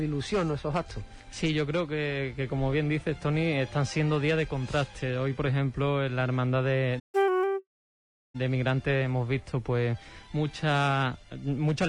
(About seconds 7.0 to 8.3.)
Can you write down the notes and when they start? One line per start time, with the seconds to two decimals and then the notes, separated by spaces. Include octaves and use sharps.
7.14 G4
7.28 F#4
7.43 G4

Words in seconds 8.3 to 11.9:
de migrantes hemos visto pues mucha- muchas